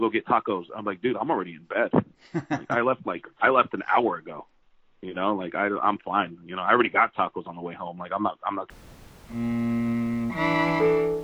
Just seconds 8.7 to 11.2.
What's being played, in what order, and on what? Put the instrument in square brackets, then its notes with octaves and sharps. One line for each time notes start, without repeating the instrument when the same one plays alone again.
[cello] A#2
E3 D4
[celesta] A4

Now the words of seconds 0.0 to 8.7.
go get tacos." I'm like, "Dude, I'm already in bed. like, I left like I left an hour ago. You know, like I I'm fine. You know, I already got tacos on the way home. Like I'm not I'm not